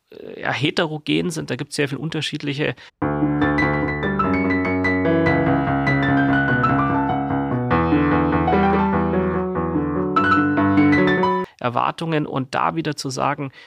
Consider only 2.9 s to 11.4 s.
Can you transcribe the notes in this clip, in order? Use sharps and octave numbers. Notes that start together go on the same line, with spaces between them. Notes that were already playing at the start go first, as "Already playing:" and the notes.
D2
D3
D2 A6
D2 B6
B6
D2
B6
G3 A6
F#2 E6
C#7
F#2
B6
F#2 C#7
F#2 B6
E3
C#2 B6
C#2
C#2
C#3 B6
A6
C#2
G6
C#2 F#6
B2 F#6
E6
C#2
D6
C#2 A5
C#2 F#5
C#2
B2
E2
D3
E2
E2
F#5
G3
G5
G3
A5
E2
F#3
F#3
E2
D3
F#3
G2 E6
F#6
E6
D3
G2
D3 C#7
B6
F#3
A6
F#3
B5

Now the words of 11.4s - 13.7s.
Erwartungen und da wieder zu sagen,